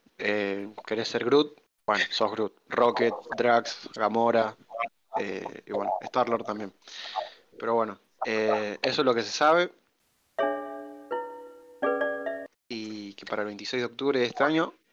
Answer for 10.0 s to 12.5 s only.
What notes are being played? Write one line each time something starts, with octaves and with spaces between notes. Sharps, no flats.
D4 G#4 C#5 E5
E4 B4
C#4 G#4 B4 D5
D5
E5